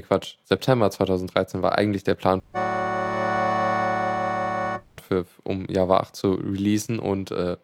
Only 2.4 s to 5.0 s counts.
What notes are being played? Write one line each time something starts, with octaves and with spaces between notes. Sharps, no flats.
A2 F#3 F#4 D5 F#5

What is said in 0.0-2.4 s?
Quatsch, September 2013 war eigentlich der Plan